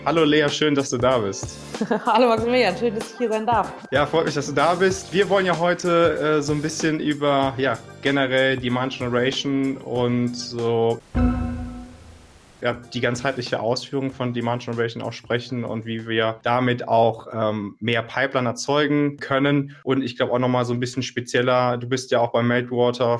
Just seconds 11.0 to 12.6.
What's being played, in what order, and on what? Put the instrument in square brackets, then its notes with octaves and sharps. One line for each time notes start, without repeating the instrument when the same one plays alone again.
[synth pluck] A1 E2 B3 C5 F#5 E6